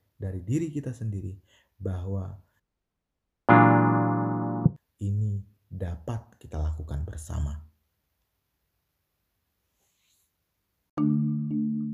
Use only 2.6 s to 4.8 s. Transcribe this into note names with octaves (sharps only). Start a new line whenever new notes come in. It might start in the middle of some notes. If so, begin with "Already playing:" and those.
A#2 E3 F#3 G#3 D4 F4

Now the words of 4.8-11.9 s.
ini dapat kita lakukan bersama.